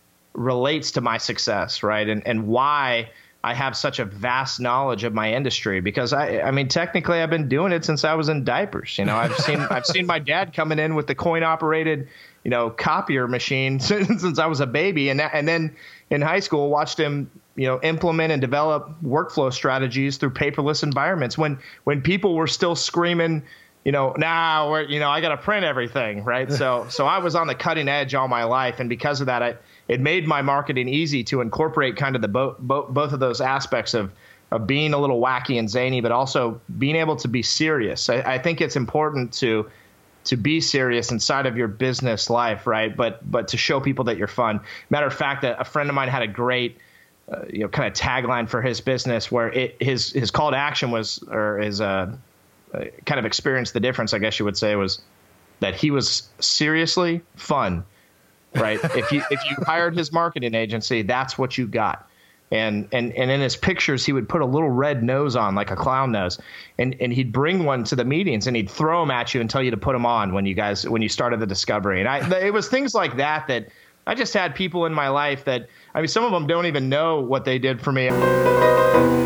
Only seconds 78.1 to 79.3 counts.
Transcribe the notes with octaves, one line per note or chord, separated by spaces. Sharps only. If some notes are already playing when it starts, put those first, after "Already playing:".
Already playing: C2 C3 F#3 B3
C5
B4
C5
B4 D#5
C5
E2 C3 E3 B3 B4